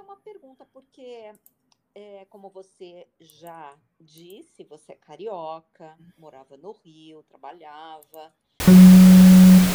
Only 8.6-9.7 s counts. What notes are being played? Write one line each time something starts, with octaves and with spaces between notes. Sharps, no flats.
F#3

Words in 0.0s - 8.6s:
uma pergunta, porque é, como você já disse, você é carioca, morava no Rio, trabalhava,